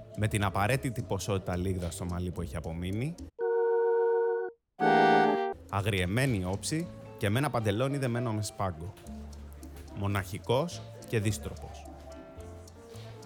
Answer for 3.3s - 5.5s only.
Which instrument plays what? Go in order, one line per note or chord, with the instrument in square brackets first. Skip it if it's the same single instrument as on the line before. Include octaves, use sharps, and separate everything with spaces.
[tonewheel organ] F#4 [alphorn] A#4
[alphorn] E3 [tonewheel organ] A3 D4 G#4 [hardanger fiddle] A#3 G4 [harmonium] F#5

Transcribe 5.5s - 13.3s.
αγριεμένη όψη και με ένα παντελόνι δεμένο με σπάγκο. Μοναχικός και δίστροπος.